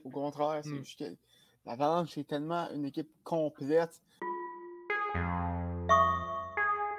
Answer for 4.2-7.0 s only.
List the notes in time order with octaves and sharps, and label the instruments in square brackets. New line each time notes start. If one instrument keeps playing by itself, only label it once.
[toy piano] F4
[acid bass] G#4
F2
[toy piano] E5 C#6 D#6
[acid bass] G#4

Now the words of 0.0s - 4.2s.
Au contraire, c'est Mm. juste que l'Avalanche est tellement une équipe complète.